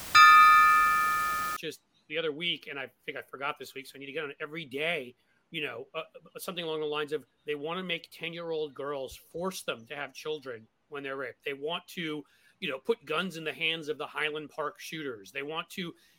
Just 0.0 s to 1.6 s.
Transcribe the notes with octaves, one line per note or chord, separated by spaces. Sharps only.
D#6 F6 A6 D7 E7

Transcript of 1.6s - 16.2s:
just the other week, and I think I forgot this week, so I need to get on every day. You know, uh, uh something along the lines of they want to make ten year old girls force them to have children when they're raped. They want to, you know, put guns in the hands of the Highland Park shooters. They want to,